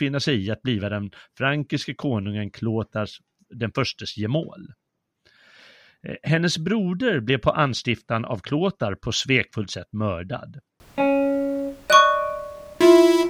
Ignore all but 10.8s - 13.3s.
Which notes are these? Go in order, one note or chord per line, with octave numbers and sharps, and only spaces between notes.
C#4
D5 D#5 C#6 F#6
E4 F4